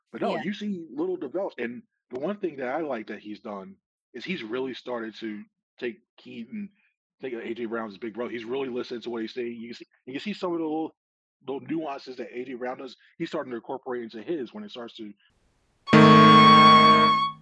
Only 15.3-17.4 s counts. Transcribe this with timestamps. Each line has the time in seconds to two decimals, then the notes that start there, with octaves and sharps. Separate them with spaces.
15.93 G#1 D#3 A3 C#6